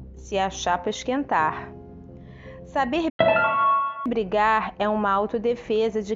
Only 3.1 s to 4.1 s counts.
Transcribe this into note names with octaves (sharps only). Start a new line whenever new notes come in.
E5
A5
F6
C#6